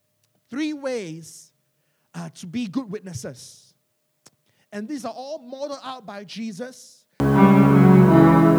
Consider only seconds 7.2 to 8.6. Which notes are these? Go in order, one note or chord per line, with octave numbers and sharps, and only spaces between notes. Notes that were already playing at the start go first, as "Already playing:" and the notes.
Already playing: C#2 C#3
G3
F#3
E3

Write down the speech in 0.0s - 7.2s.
three ways uh, to be good witnesses. And these are all modeled out by Jesus.